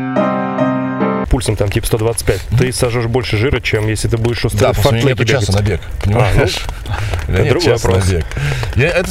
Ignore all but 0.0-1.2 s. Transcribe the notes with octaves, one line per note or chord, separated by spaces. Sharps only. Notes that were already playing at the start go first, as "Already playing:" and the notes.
Already playing: C3 F#5
G3 C4 D#5
C3 D#5
G3 C4 A4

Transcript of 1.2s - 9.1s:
пульсом там типа 125, ты сожжешь больше жира, чем если ты будешь Да, устроить у меня нету часа на бег, понимаешь? У меня это другой часа на вопрос. бег. Я- это